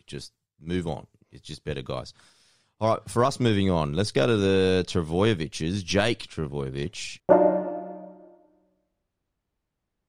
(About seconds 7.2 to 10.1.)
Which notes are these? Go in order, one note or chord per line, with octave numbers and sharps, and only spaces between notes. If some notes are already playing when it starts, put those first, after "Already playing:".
F#3 D4 D#4 F4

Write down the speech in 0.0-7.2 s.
Just move on. It's just better, guys. All right, for us moving on, let's go to the Trbojeviches. Jake Trbojevic.